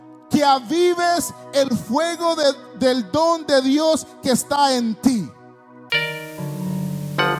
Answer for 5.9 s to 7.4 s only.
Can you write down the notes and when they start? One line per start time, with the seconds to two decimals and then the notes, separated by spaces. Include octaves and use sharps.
5.92 D#3 A#4 D5
6.38 D3 F#3 B5
6.61 G1 A#5
7.18 G1 F3 F#5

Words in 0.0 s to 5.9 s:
que avives el fuego del don de Dios que está en ti.